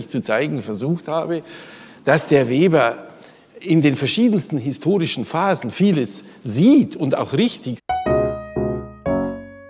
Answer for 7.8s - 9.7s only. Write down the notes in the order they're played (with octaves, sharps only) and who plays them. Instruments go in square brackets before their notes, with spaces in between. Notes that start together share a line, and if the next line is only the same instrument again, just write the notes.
[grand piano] F#5
C#2 B2 G#3 D#5
C#2 B2 G#3
F#1 F#2 F#3 C#5